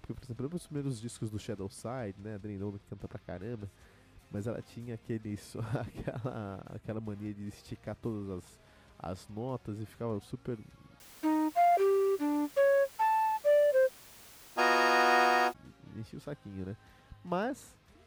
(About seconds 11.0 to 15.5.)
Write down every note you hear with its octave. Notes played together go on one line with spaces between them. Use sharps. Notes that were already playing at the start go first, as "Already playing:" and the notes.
D#4
F5
G4
D4
C#5
A5
D5
C5
B3 F4 F#4 D#5 G#5 A#5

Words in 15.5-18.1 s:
enchia o saquinho, né? Mas